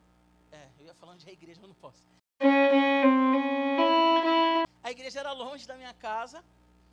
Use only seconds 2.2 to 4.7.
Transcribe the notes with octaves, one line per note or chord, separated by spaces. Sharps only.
C#4
C#4
C4
C#4
E4
E4